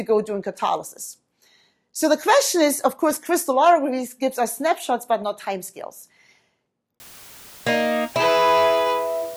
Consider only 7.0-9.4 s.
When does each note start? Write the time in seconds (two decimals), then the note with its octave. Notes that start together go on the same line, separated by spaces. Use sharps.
7.67 A#3 D#4
8.16 E4 G#4 B4